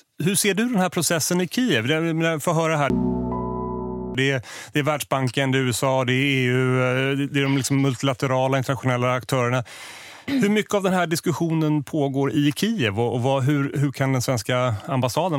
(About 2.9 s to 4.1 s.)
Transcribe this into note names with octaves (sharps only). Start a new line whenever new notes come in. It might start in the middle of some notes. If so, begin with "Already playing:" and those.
Already playing: B1 B2 A3
B5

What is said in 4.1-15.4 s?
det är, det är Världsbanken, det är USA, det är EU, det är de liksom multilaterala internationella aktörerna. Hur mycket av den här diskussionen pågår i Kiev och, och vad, hur, hur kan den svenska ambassaden